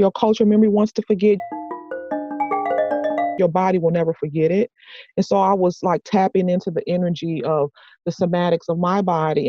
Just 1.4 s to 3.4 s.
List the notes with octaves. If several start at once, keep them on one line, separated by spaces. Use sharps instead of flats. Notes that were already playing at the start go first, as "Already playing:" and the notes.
Already playing: F5
D#4
F4
C5
D4 D#5
D4
G#5
G#4 G5
C5 F5
D#5
D4 D5
D#5
D4
F5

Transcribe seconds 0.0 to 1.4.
your culture memory wants to forget,